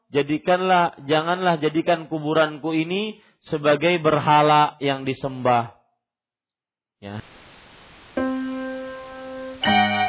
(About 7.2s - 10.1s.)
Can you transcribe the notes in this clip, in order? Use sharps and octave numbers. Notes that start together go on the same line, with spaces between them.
C4
G#2 F#5 G5 A#6 F#7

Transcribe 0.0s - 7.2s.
jadikanlah, janganlah jadikan kuburanku ini sebagai berhala yang disembah. Ya,